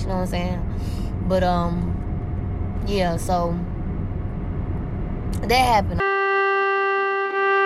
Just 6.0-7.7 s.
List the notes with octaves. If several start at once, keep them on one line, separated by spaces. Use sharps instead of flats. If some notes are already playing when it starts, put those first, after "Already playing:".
Already playing: G4
G4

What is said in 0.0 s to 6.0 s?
You know what I'm saying? But um, yeah. So that happened.